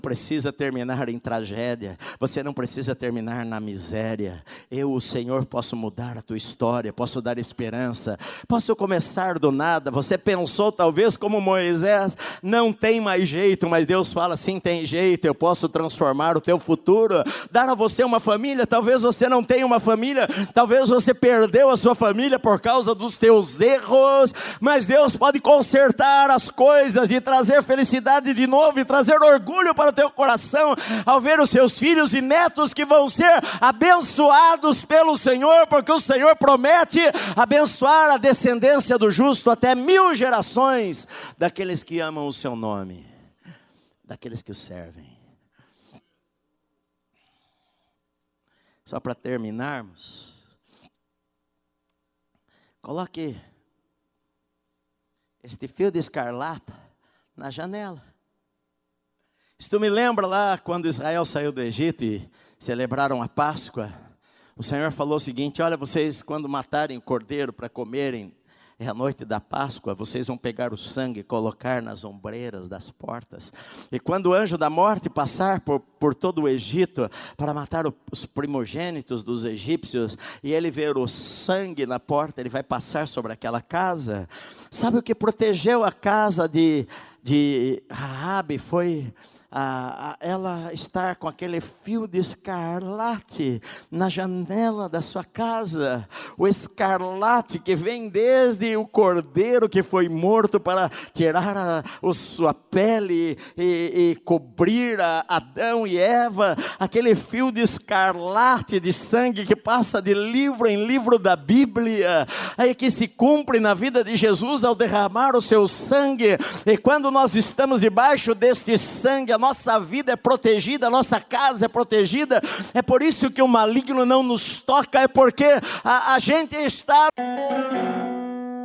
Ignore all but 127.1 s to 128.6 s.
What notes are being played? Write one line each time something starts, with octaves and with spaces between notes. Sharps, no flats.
B3
C#4
B3
C4
C4
C#3 F#3 A#3 B3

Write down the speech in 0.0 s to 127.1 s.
precisa terminar em tragédia, você não precisa terminar na miséria. Eu, o Senhor, posso mudar a tua história, posso dar esperança, posso começar do nada. Você pensou, talvez, como Moisés, não tem mais jeito, mas Deus fala: sim, tem jeito, eu posso transformar o teu futuro, dar a você uma família. Talvez você não tenha uma família, talvez Talvez você perdeu a sua família por causa dos teus erros, mas Deus pode consertar as coisas e trazer felicidade de novo e trazer orgulho para o teu coração ao ver os seus filhos e netos que vão ser abençoados pelo Senhor, porque o Senhor promete abençoar a descendência do justo até mil gerações daqueles que amam o seu nome, daqueles que o servem. Só para terminarmos, Coloque este fio de escarlata na janela. Isto me lembra lá quando Israel saiu do Egito e celebraram a Páscoa. O Senhor falou o seguinte: Olha, vocês, quando matarem o cordeiro para comerem é a noite da Páscoa, vocês vão pegar o sangue e colocar nas ombreiras das portas. E quando o anjo da morte passar por, por todo o Egito para matar os primogênitos dos egípcios, e ele ver o sangue na porta, ele vai passar sobre aquela casa. Sabe o que protegeu a casa de, de Raabe? Foi a, a, ela estar com aquele fio de escarlate na janela da sua casa, o escarlate que vem desde o cordeiro que foi morto para tirar a, a sua pele e, e cobrir Adão e Eva, aquele fio de escarlate de sangue que passa de livro em livro da Bíblia, aí que se cumpre na vida de Jesus ao derramar o seu sangue, e quando nós estamos debaixo desse sangue, nossa vida é protegida, a nossa casa é protegida. É por isso que o maligno não nos toca, é porque a, a gente está